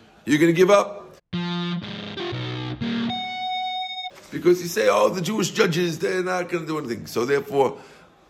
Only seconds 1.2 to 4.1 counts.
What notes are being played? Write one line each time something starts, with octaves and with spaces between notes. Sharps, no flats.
F3
G#2 B4
F4 G4
B1 D#4
G3 A#3
F#5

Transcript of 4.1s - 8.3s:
Because you say, oh, the Jewish judges, they're not going to do anything. So therefore,